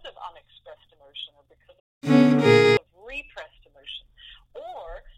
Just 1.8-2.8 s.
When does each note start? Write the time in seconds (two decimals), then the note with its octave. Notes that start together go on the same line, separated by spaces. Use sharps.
2.04 D3 B3 C#4
2.42 A#2 G#4 A#4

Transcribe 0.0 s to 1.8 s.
of unexpressed emotion or because